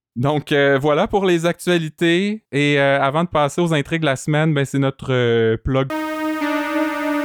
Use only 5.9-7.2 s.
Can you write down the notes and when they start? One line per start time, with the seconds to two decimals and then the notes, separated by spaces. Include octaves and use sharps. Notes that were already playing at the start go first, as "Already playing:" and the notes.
Already playing: D#4
6.41 D4